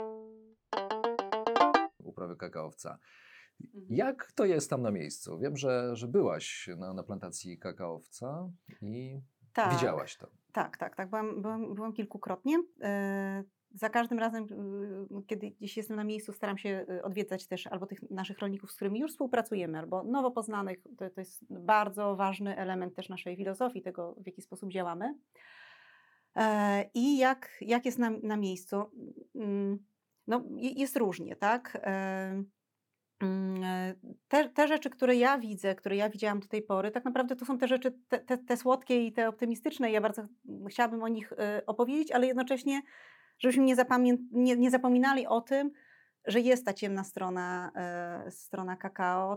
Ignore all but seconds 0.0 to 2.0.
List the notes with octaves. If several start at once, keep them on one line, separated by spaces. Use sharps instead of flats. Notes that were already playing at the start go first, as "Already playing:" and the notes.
Already playing: A3
A3
G3
A3
A#3
G3
A3
A#3
G4
D4 F4
E4 G4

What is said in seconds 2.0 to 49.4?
uprawy kakaowca. Mhm. Jak to jest tam na miejscu? Wiem, że, że byłaś na, na plantacji kakaowca i tak, widziałaś to. Tak, tak, tak. Byłam, byłam, byłam kilkukrotnie. E, za każdym razem, y, kiedy gdzieś jestem na miejscu, staram się y, odwiedzać też albo tych naszych rolników, z którymi już współpracujemy, albo nowo poznanych. To, to jest bardzo ważny element też naszej filozofii, tego w jaki sposób działamy. E, I jak, jak jest na, na miejscu? Mm, no, jest różnie, tak? E, mm, te, te, rzeczy, które ja widzę, które ja widziałam do tej pory, tak naprawdę to są te rzeczy, te, te, te słodkie i te optymistyczne. Ja bardzo chciałabym o nich y, opowiedzieć, ale jednocześnie żebyśmy nie, nie, nie zapominali o tym, że jest ta ciemna strona, e, strona kakao.